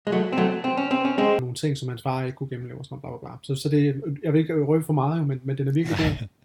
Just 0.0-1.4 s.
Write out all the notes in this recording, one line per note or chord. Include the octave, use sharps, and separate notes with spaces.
G#3
F#3 A3
C4
F#3 A3
C4
C#4
C4
C#4
G#3 C4